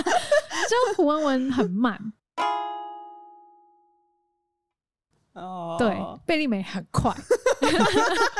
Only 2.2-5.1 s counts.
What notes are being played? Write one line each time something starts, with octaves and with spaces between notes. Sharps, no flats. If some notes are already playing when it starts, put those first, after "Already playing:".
E4 F4 G#4